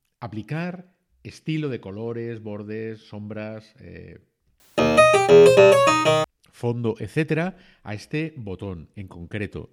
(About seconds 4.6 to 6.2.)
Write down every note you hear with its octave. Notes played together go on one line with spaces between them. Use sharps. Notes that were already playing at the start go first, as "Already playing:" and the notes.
D#2
D#5
G4
E2
C5
G2
C#5
D#4
D#3